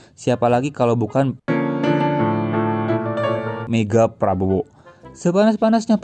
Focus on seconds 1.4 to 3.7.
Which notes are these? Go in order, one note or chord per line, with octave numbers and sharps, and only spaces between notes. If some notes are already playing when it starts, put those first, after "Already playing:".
D3 F3 A#3 C#4
D3 F3 A#3 D4
D4
A2 F3 A3
A2 F3 A3
A#2 A3 E4
D5
D5
A#2 A3 C#5
C#5
A#4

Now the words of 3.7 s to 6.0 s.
Mega Prabowo. Sepanas-panasnya